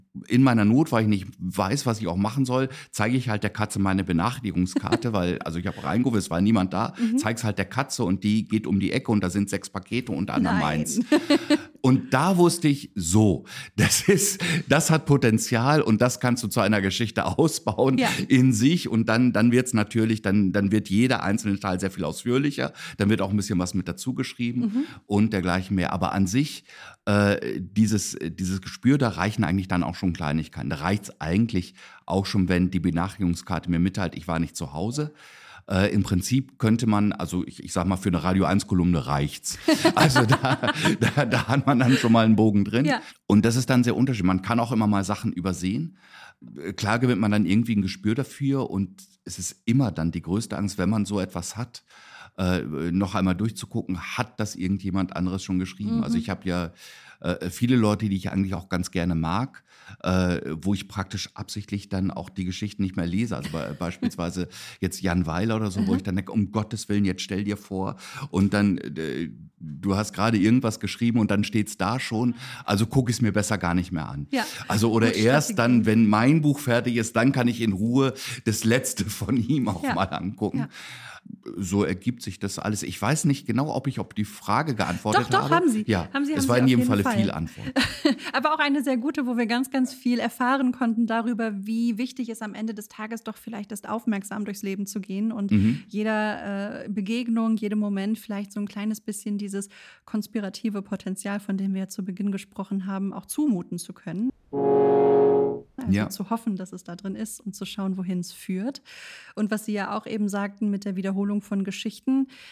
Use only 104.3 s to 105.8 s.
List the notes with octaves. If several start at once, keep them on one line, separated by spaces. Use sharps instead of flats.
A#2 C#3 F#3 G#4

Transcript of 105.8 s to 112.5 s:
Also ja. zu hoffen, dass es da drin ist und zu schauen, wohin es führt. Und was Sie ja auch eben sagten mit der Wiederholung von Geschichten,